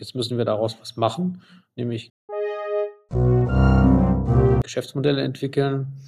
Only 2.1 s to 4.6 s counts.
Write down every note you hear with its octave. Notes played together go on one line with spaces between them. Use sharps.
G#4 D#5
B1 B2 F#4
C2 G2 F6
F#3 C4
C2 A#2 G4